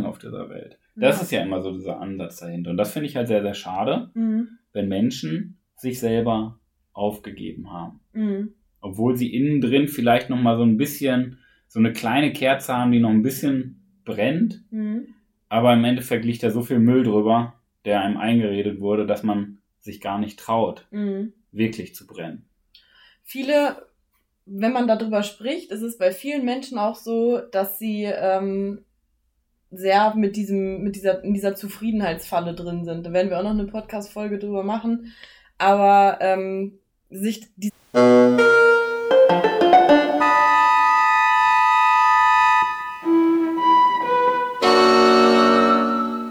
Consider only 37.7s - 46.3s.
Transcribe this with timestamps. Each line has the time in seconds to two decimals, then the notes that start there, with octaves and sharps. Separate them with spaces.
37.95 B2
38.39 A#4
39.11 C5
39.29 F3
39.44 A4
39.61 F4
39.73 F#5
39.89 D4
40.21 A5 B5 D#6
43.05 E4
43.59 B5
44.04 B4
44.62 F#2 A#3 D4 F#4 E6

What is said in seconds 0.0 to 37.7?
auf dieser Welt. Das ja. ist ja immer so dieser Ansatz dahinter. Und das finde ich halt sehr, sehr schade, mhm. wenn Menschen sich selber aufgegeben haben. Mhm. Obwohl sie innen drin vielleicht noch mal so ein bisschen, so eine kleine Kerze haben, die noch ein bisschen brennt. Mhm. Aber im Endeffekt liegt da so viel Müll drüber, der einem eingeredet wurde, dass man sich gar nicht traut, mhm. wirklich zu brennen. Viele, wenn man darüber spricht, ist es bei vielen Menschen auch so, dass sie ähm, sehr mit diesem, mit dieser, in dieser Zufriedenheitsfalle drin sind. Da werden wir auch noch eine Podcast-Folge drüber machen. Aber ähm, sich, die